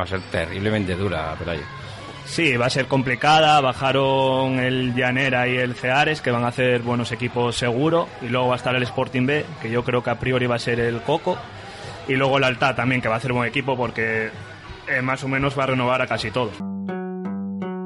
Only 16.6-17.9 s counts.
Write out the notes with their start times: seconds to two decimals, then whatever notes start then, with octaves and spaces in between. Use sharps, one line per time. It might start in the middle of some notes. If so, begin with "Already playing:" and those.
Already playing: G2
16.89 F#3
17.25 G2
17.62 F#3